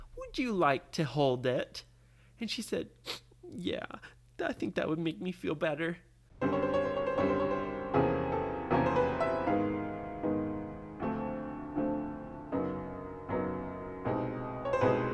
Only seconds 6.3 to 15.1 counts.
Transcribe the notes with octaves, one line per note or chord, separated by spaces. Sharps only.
F#2 D3 G3 C4 C5
C#5
C5
C#5
C5
C#5
C5
F#2 D3 G3 C4 C#5
C5
C#5
C5
E2 C3 F3 A#3 C#4 G#4
A4
E2 C3 F3 A#3 C#4 A#4
C5
B4
E5
G#2 D#3 G#3 B3 F5
G#2 D#3 G#3 B3
D2 D3 F3 A3 C4
D2 D3 F3 A3 C4
F#2 C#3 F#3 B3 D#4
F#2 C#3 F#3 B3 D#4
C2 B2 G#3 C4 D#4
C#5
C5
C2 B2 G#3 C4 D#4 B4